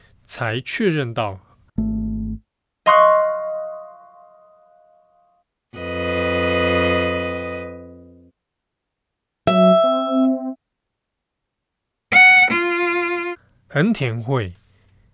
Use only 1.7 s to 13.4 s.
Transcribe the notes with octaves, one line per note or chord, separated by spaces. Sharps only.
G#1 A3
D#5 F5 C6 C#6 D#6 F#6
F2 B4 D#5
F#3 E5
C4
F#5
F4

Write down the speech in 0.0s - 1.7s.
才确认到